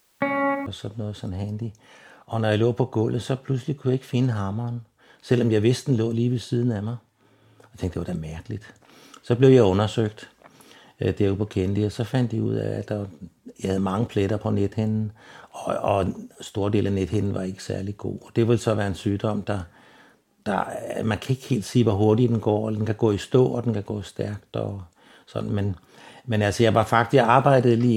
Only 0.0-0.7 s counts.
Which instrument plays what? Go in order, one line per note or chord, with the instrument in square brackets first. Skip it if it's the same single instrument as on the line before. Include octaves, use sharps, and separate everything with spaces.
[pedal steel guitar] C#4